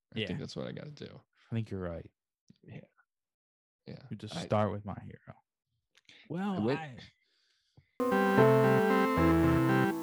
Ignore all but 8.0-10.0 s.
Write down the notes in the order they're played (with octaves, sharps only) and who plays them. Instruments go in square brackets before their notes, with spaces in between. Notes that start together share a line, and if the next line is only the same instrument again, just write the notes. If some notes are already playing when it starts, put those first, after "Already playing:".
Already playing: [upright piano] B3 C4
[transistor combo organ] G3
[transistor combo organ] C3 [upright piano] A3
[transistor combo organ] G3
C4
[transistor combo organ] E2 [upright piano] E3
[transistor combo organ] C3
G3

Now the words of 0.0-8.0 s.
I Yeah. think that's what I gotta do. I think you're right. Yeah. Yeah. You just I- start with my hero. Well, I I, I,